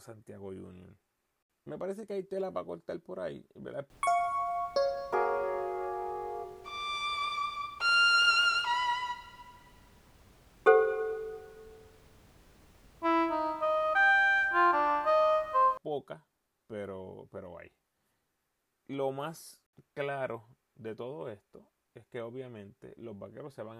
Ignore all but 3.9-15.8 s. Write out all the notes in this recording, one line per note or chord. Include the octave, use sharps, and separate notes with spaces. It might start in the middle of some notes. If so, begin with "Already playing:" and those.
F5 C#6
C#5 F5
A#3 F#4 G#4
D6
F6
B5
G4 A4 C5 F#5
E4
D#4
D#5
G5
F4
D4
D#5
C5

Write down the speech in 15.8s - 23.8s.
Poca, pero, pero hay. Lo más claro de todo esto es que obviamente los vaqueros se van